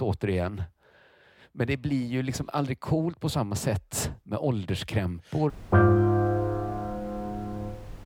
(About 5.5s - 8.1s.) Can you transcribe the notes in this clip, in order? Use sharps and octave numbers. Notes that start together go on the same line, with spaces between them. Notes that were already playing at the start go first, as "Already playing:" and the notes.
G#2 F4 D6 F6 G6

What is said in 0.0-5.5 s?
återigen. Men det blir ju liksom aldrig coolt på samma sätt med ålderskrämpor.